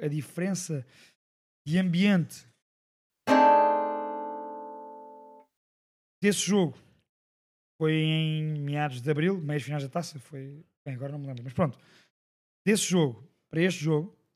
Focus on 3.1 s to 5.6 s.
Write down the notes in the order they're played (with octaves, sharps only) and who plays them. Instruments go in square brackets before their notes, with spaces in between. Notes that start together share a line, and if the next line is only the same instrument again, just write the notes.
[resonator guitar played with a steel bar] A3 C4 D4 D#4 G#4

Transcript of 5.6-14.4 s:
desse jogo foi em meados de abril, meios finais da taça. Foi. Bem, agora não me lembro, mas pronto. Desse jogo para este jogo,